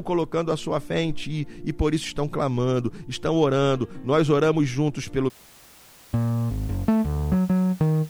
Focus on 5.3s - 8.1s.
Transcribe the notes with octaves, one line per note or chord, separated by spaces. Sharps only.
A#2
G#1
F#1
A3
D2
F#3
F#3
D#3